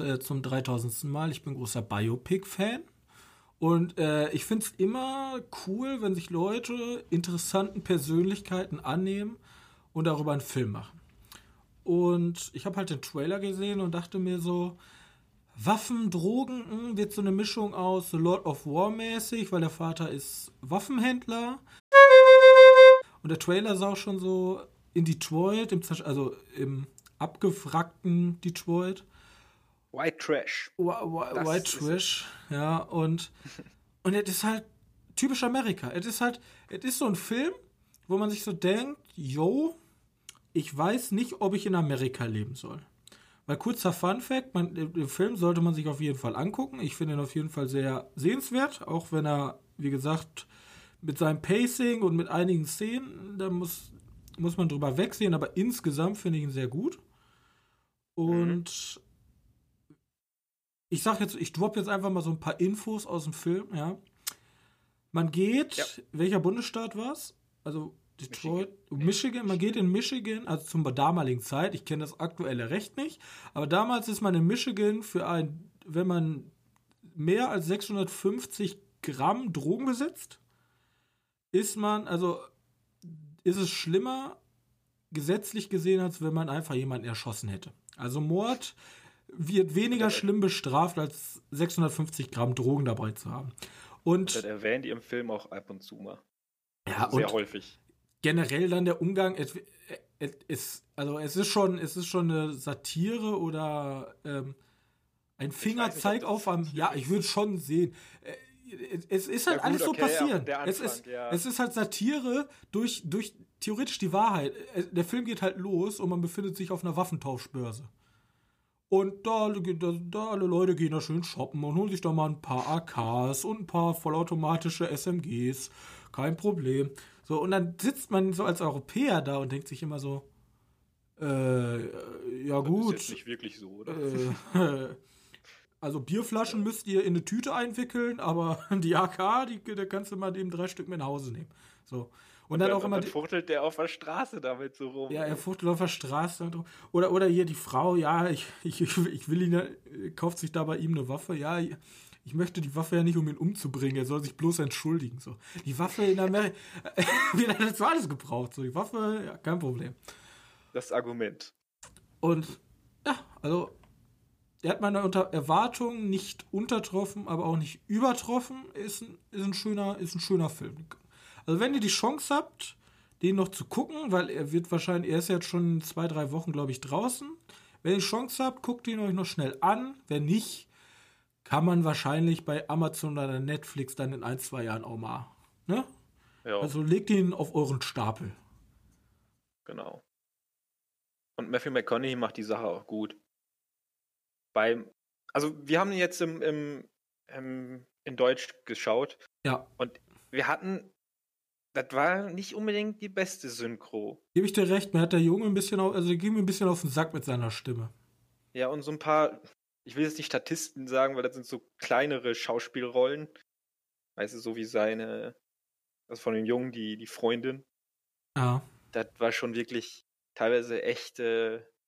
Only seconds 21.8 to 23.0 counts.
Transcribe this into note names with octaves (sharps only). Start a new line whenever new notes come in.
C#5
C5
C5
C5
C5
C5